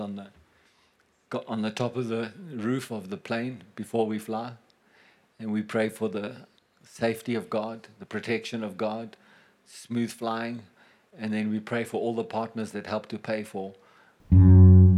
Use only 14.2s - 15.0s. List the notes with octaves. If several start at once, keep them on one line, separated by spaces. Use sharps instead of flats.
F#2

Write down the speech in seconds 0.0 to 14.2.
on the got on the top of the roof of the plane before we fly, and we pray for the safety of God, the protection of God, smooth flying, and then we pray for all the partners that help to pay for